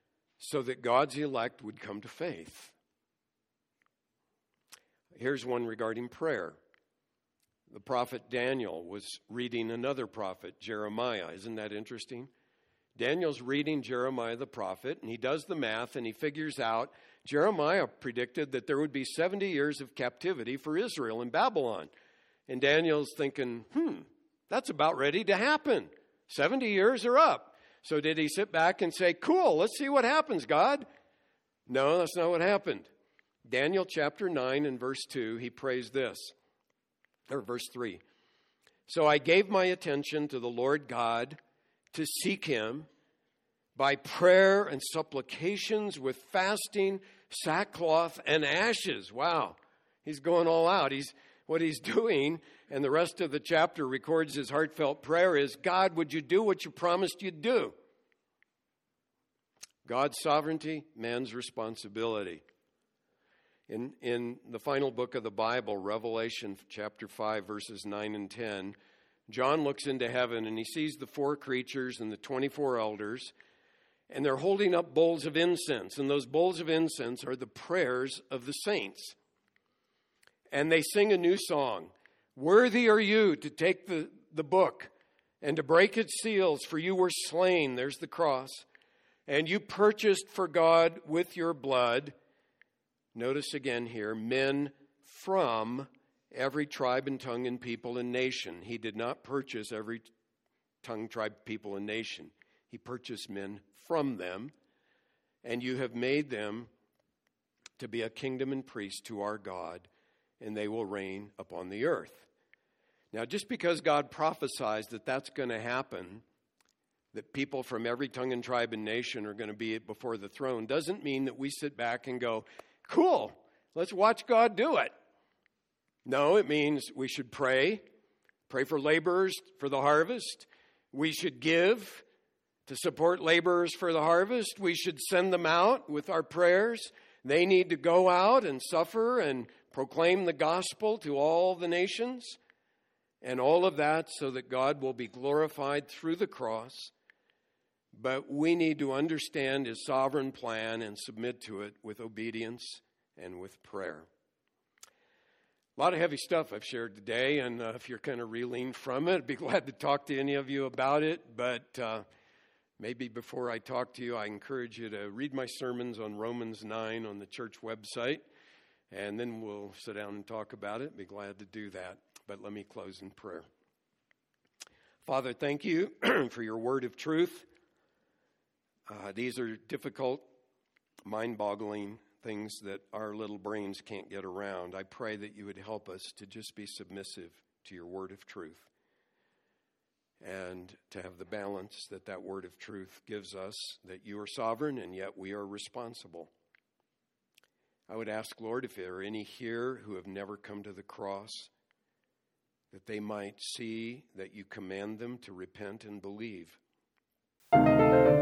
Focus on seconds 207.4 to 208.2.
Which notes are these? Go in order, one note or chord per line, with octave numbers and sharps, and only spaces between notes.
D2 C3 D#3 F5
D#5
A4
C5
D3 D5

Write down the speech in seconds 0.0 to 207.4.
so that God's elect would come to faith. Here's one regarding prayer. The prophet Daniel was reading another prophet, Jeremiah. Isn't that interesting? Daniel's reading Jeremiah the prophet, and he does the math and he figures out Jeremiah predicted that there would be 70 years of captivity for Israel in Babylon. And Daniel's thinking, hmm, that's about ready to happen. 70 years are up. So did he sit back and say, cool, let's see what happens, God? No, that's not what happened. Daniel chapter 9 and verse 2, he prays this, or verse 3. So I gave my attention to the Lord God to seek him by prayer and supplications with fasting, sackcloth, and ashes. Wow, he's going all out. He's what he's doing, and the rest of the chapter records his heartfelt prayer is God, would you do what you promised you'd do? God's sovereignty, man's responsibility. In, in the final book of the Bible, Revelation chapter 5, verses 9 and 10, John looks into heaven and he sees the four creatures and the 24 elders, and they're holding up bowls of incense. And those bowls of incense are the prayers of the saints. And they sing a new song Worthy are you to take the, the book and to break its seals, for you were slain. There's the cross. And you purchased for God with your blood. Notice again here men from every tribe and tongue and people and nation. He did not purchase every tongue, tribe, people, and nation. He purchased men from them, and you have made them to be a kingdom and priest to our God, and they will reign upon the earth. Now, just because God prophesies that that's going to happen, that people from every tongue and tribe and nation are going to be before the throne, doesn't mean that we sit back and go, cool, let's watch God do it. No, it means we should pray, pray for laborers for the harvest. We should give to support laborers for the harvest. We should send them out with our prayers. They need to go out and suffer and proclaim the gospel to all the nations. And all of that so that God will be glorified through the cross. But we need to understand His sovereign plan and submit to it with obedience and with prayer. A lot of heavy stuff I've shared today, and uh, if you're kind of reeling from it, I'd be glad to talk to any of you about it. But uh, maybe before I talk to you, I encourage you to read my sermons on Romans 9 on the church website. and then we'll sit down and talk about it. Be glad to do that. But let me close in prayer. Father, thank you for your word of truth. Uh, these are difficult, mind boggling things that our little brains can't get around. I pray that you would help us to just be submissive to your word of truth and to have the balance that that word of truth gives us that you are sovereign and yet we are responsible. I would ask, Lord, if there are any here who have never come to the cross, that they might see that you command them to repent and believe,